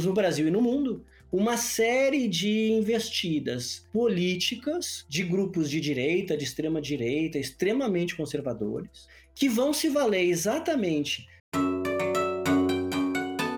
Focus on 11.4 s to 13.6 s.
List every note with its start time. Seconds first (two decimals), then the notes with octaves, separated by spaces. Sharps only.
11.53 F#2 E5
11.85 D5
11.99 F#3
12.15 E5
12.46 F#2 F#5
12.69 G5
12.92 F#2 G5
13.15 F#5
13.39 B3 A5